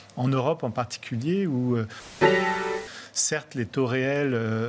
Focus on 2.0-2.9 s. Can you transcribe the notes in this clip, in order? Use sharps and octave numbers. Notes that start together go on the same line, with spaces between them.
F#3 G3 A4 A#6 B6 F7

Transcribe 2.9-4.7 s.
certes les taux réels